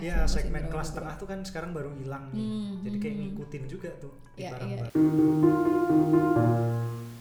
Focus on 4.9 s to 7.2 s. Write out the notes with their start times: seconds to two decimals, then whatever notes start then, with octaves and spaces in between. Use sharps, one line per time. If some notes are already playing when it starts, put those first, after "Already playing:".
4.95 D#3
5.19 D#3
5.43 F4
5.65 F4
5.89 D#3
6.13 F4
6.36 A#2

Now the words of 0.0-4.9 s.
ya Mas segmen Indrawan kelas juga. tengah tuh kan sekarang baru hilang nih. Hmm, Jadi kayak hmm, ngikutin juga tuh di Iya, iya, barang-barang.